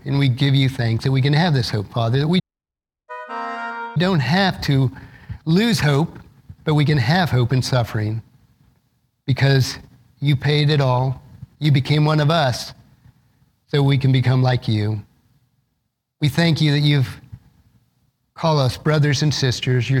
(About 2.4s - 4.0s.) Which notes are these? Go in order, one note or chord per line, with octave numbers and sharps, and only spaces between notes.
B4 D#5
A#3 C4 A#5
A#4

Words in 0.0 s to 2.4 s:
And we give you thanks that we can have this hope, Father, that we